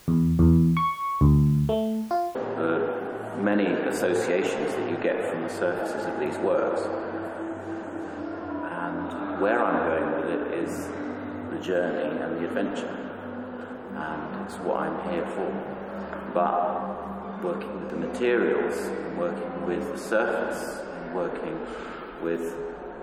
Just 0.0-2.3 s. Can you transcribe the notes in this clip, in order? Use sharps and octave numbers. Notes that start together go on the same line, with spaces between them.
E2
E2
C#6
D2
A3
F4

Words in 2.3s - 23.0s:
uh, many associations that you get from the surfaces of these works. And where I'm going the journey and the adventure. And it's what I'm here for. But working with the materials, working with the surface, working with